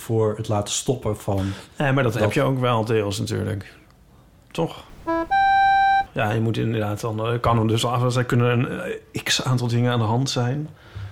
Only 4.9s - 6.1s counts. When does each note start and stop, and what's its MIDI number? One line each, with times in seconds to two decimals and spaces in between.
5.07 5.22 64
5.31 6.00 79